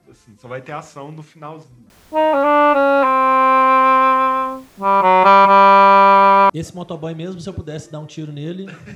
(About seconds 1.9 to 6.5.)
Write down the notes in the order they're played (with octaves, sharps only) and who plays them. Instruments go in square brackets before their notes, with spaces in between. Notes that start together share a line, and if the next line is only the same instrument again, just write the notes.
[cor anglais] D#4
C#4
D4
C#4
C4
G3
F#3
G3
G3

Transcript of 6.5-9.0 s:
Esse motoboy mesmo, se eu pudesse dar um tiro nele,